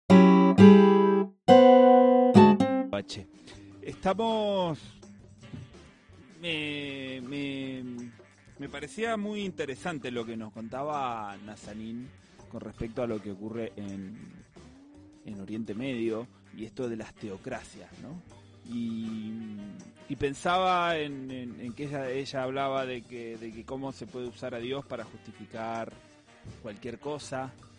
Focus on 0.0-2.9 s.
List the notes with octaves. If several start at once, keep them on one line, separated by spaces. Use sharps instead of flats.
F#3 C#4 E4 G4
G3 E4 G4 G#4
B3 C5 F#5
D2 G#3 F#4 G5 A5
C4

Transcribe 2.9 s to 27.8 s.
H. Estamos me, me parecía muy interesante lo que nos contaba Nazanin con respecto a lo que ocurre en, en Oriente Medio y esto de las teocracias, ¿no? Y, pensaba en, en- en que ella, ella hablaba de que, de que cómo se puede usar a Dios para justificar cualquier cosa